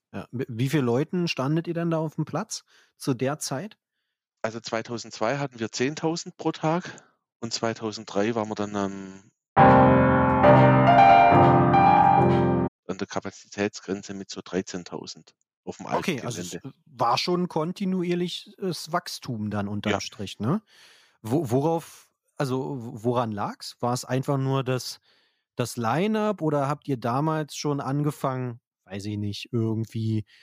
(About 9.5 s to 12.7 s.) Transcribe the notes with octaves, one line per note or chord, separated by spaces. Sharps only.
F1 D#2 D#3 G3 C4
C2 C3 D#3 D5
F5
G5
F5
G1 F2 C3
G5
G#5
G5
F2 C3 G3